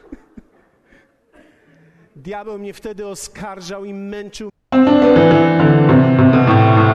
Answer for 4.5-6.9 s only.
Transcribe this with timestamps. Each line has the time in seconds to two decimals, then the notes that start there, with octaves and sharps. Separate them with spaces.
4.72 C4
4.87 D4
5.02 B3
5.16 E3
5.31 E3
5.60 D3
5.89 C3
6.19 C3
6.33 B2
6.47 A2
6.77 A2